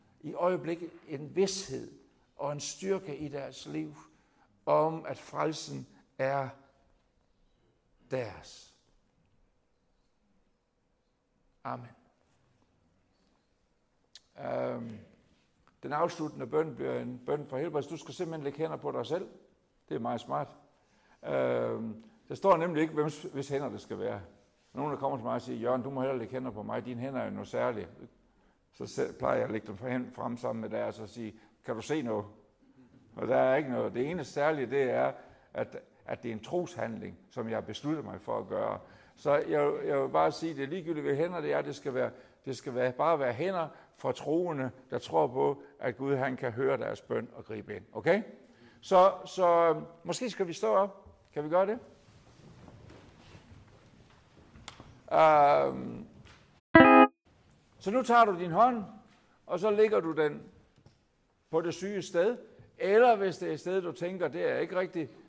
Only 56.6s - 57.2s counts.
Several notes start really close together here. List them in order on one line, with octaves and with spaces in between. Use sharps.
E4 C4 G#4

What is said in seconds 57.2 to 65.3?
så nu tager du din hånd, og så ligger du den på det syge sted. Eller hvis det er et sted, du tænker, det er ikke rigtigt,